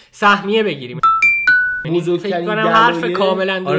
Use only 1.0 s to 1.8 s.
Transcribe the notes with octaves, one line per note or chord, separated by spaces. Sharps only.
E6
D7
F#6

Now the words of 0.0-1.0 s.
سهمیه بگیریم.